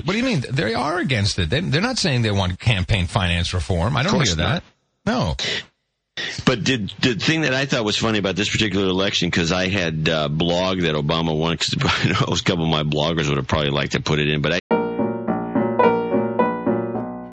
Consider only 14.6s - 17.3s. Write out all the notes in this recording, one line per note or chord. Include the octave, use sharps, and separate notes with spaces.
A#1 A#4
A#2 F#3
A#1
A#2 F#3
B4
A#1 A#4
A#2 F#3
A#1 B4
A#2 F#3
B1